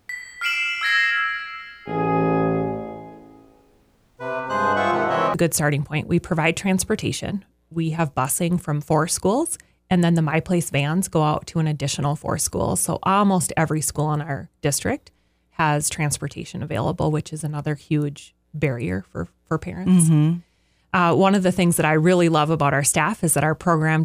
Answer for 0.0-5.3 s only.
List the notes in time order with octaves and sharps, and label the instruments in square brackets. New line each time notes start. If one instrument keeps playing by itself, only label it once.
[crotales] B6
F6 B6 C7 D7 E7 F#7
E6 G#6 A#6 C7
[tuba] A1 [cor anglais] G#4
[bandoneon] C3 B4
G2 G#3 G#4 C5 F#6
F4 E5 F#5 C#6
C3 D#3 F3 G#3
E3 C4 E4 C#5 D#5 E5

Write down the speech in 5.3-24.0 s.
a good starting point. We provide transportation. We have busing from four schools, and then the My Place vans go out to an additional four schools. So almost every school in our district has transportation available, which is another huge barrier for for parents. Uh, one of the things that I really love about our staff is that our program